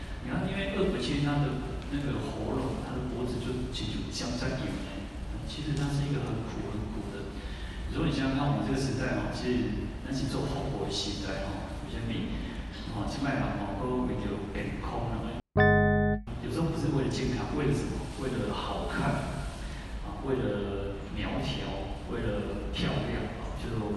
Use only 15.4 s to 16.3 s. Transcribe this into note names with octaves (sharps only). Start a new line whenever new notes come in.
G1 G#3 F#5 A6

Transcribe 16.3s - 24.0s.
有时候不是为了健康，为了什么？为了好看啊，为了苗条，为了漂亮啊，就是